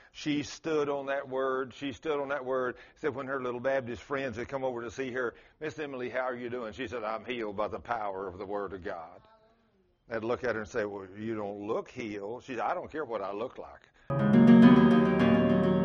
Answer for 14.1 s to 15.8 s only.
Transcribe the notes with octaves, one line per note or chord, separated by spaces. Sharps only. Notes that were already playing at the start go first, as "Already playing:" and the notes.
Already playing: D#2 C#3 E3
G#2
F#3 A#3
F#3 A#3
D#2 B3
F#3
D#2
D#3
A#2 C#4
A#2
F#3
F#3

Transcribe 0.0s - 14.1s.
she stood on that word. She stood on that word. Said when her little Baptist friends had come over to see her, Miss Emily, how are you doing? She said, I'm healed by the power of the word of God. They'd look at her and say, well, you don't look healed. She said, I don't care what I look like.